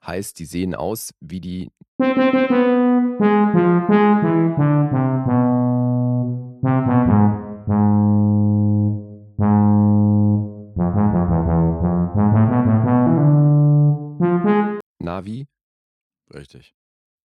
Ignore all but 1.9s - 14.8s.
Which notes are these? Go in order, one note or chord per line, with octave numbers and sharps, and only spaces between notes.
C4
C4
C4
B3
G#3
F3
G#3
E3
D3
C3
B2
C3
B2
F2
G#2
G#2
G#2
F2
G#2
F2
E2
E2
F2
G#2
A2
B2
A2
B2
E3
D3
F3
G#3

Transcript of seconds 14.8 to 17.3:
Navi, Richtig.